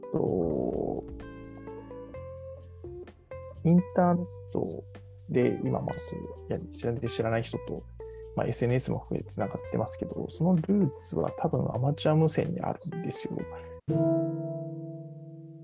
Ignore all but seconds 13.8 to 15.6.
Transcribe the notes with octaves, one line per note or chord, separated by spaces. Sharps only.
D3 E3 E4 A#4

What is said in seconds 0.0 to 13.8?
と、インターネットで今、まあ知らない知らない人と、まあ、SNS も含めてつながってますけど、そのルーツは多分アマチュア無線にあるんですよ。